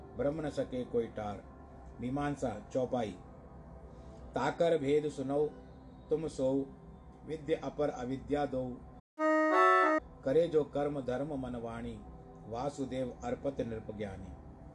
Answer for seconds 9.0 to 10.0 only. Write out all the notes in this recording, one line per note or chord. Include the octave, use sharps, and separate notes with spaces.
D#4
F#4 C#5 E5 A5
D#4